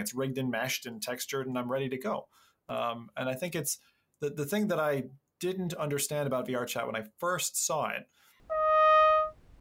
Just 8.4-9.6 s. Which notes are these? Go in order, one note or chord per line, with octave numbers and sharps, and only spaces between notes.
D#5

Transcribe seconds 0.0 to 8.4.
It's rigged and meshed and textured, and I'm ready to go. Um, and I think it's the the thing that I didn't understand about VR chat when I first saw it